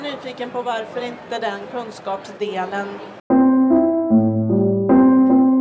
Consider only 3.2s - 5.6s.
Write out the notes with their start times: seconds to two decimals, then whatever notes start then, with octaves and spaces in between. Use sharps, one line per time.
3.30 C4
3.70 E4
4.10 A2
4.50 G3
4.89 C4
5.30 C4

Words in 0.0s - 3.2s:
nyfiken på varför inte den kunskapsdelen